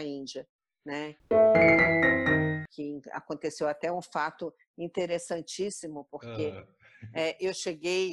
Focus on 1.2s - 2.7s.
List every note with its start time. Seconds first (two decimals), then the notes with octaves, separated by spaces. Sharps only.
1.31 A3
1.55 E3 C7
1.62 C#7
1.68 C7
1.78 E3 B6
2.02 C4 A#6
2.26 D#3 A#6